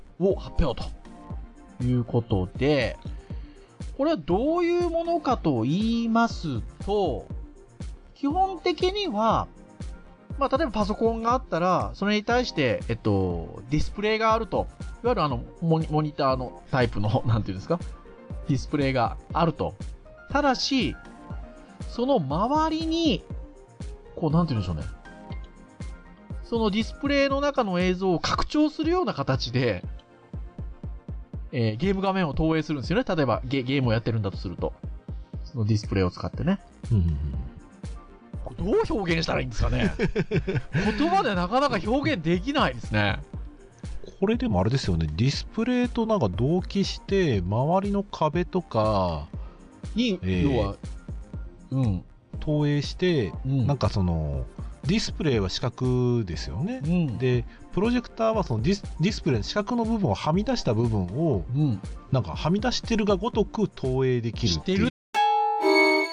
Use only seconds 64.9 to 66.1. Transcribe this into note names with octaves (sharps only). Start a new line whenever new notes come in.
A4 G#5
D#4 E4 G4 C#7